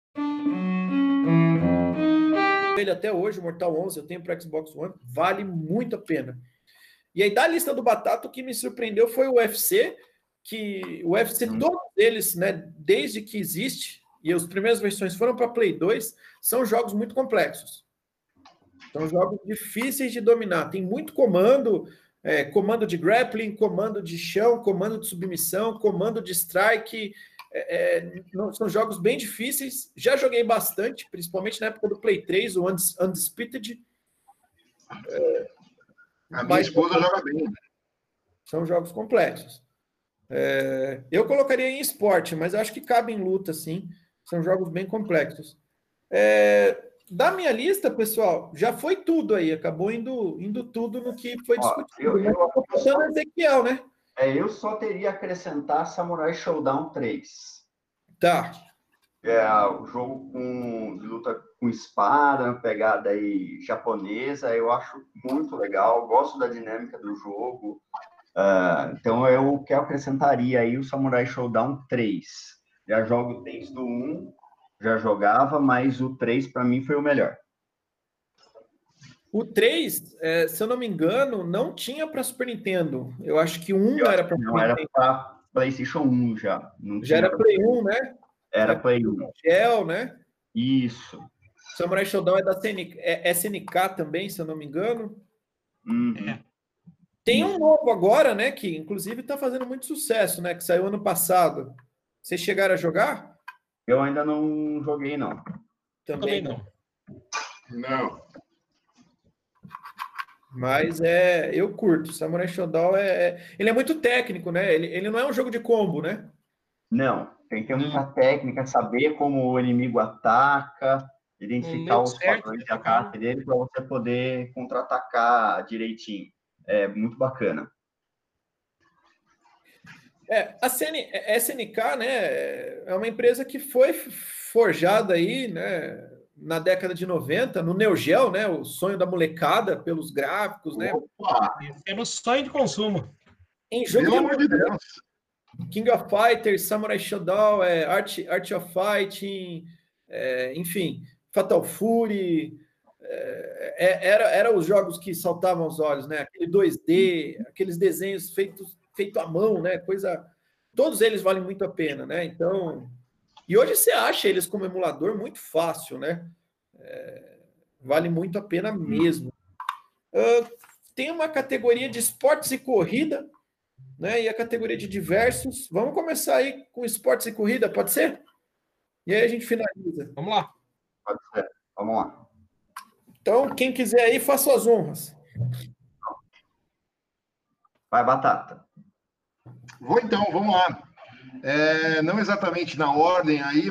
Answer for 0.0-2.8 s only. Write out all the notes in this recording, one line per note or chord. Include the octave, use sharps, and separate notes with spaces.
D4
F#3
C#4
E3
F2
D#4
G4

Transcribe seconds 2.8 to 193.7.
ele até hoje, o Mortal 11, eu tenho para Xbox One. Vale muito a pena. E aí, da lista do Batata, o que me surpreendeu foi o UFC, que o UFC, hum. todos eles, né, desde que existe, e as primeiras versões foram para Play 2, são jogos muito complexos. São jogos difíceis de dominar. Tem muito comando, é, comando de grappling, comando de chão, comando de submissão, comando de strike. É, é, não, são jogos bem difíceis. Já joguei bastante, principalmente na época do Play 3, o Undisputed. É, a minha esposa joga bem. São jogos complexos. É, eu colocaria em esporte, mas acho que cabe em luta, sim. São jogos bem complexos. É, da minha lista, pessoal, já foi tudo aí. Acabou indo, indo tudo no que foi discutido. Ó, eu, eu, eu, Ezequiel, né? É, eu só teria acrescentar Samurai Showdown 3. Tá. É o jogo com, de luta com espada, pegada aí japonesa, eu acho muito legal, gosto da dinâmica do jogo. Uh, então eu que acrescentaria aí o Samurai Showdown 3. Já jogo desde o 1, já jogava, mas o 3 para mim foi o melhor. O 3, é, se eu não me engano, não tinha para Super Nintendo. Eu acho que o 1 eu era para Não, era para PlayStation 1 já. Não já era Play 1, né? Era, era Play 1. Gel, né? Isso. Samurai Showdown é da SNK, é SNK também, se eu não me engano. Uhum. É. Tem um novo agora, né? Que inclusive está fazendo muito sucesso, né? Que saiu ano passado. Vocês chegaram a jogar? Eu ainda não joguei, não. Também, Também não. Não. Mas é, eu curto. Samurai Shodown é, é, ele é muito técnico, né? Ele, ele não é um jogo de combo, né? Não, tem que ter muita hum. técnica, saber como o inimigo ataca, identificar os padrões de ataque dele para você poder contra-atacar direitinho. É muito bacana. É, a CN, SNK, né, é uma empresa que foi forjada aí, né, na década de 90, no Neo Geo, né? O sonho da molecada pelos gráficos, né? Opa. O sonho de consumo. Em jogo Pelo amor de Deus. King of Fighters, Samurai Shodown, é, Art, Art of Fighting, é, enfim, Fatal Fury, é, é era, era os jogos que saltavam aos olhos, né? Aquele 2D, aqueles desenhos feitos feito à mão, né? Coisa, todos eles valem muito a pena, né? Então, e hoje você acha eles como emulador muito fácil, né? É, vale muito a pena mesmo. Uh, tem uma categoria de esportes e corrida, né? E a categoria de diversos. Vamos começar aí com esportes e corrida, pode ser? E aí a gente finaliza. Vamos lá. Pode ser. Vamos lá. Então, quem quiser aí, faça as honras. Vai, Batata. Vou então, vamos lá. É, não exatamente na ordem aí,